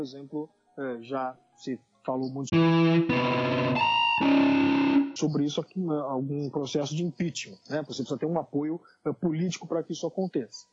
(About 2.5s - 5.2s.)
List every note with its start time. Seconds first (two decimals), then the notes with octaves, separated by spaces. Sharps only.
2.53 E3
3.10 C3 B3
3.76 A5 A#5
4.21 C#4 D#4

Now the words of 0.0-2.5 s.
exemplo já se falou muito